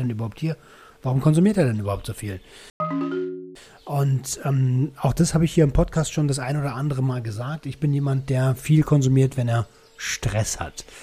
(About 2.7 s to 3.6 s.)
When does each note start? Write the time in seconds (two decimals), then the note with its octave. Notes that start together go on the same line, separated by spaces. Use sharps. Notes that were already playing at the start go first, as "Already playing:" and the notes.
2.80 E3
2.91 C#4
3.01 F4
3.11 F#4